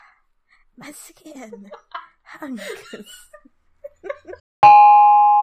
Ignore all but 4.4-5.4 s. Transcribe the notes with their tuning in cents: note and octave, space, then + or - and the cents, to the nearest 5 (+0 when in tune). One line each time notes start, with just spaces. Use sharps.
G#5 +0 C6 +0